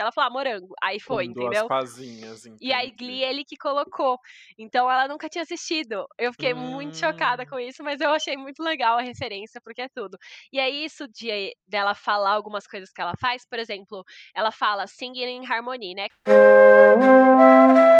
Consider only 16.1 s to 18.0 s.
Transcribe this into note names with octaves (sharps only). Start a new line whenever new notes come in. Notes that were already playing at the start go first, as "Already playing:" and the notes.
G#3 C5
C4 C5
E5
F5
E5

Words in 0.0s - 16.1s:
Ela falou, ah, morango. Aí foi, com duas entendeu? fazinhas, E aí. Glee, ele que colocou. Então, ela nunca tinha assistido. Eu fiquei muito chocada Hum. com isso, mas eu achei muito legal a referência, porque é tudo. E aí, isso de dela falar algumas coisas que ela faz, por exemplo, ela fala singing in harmony, né?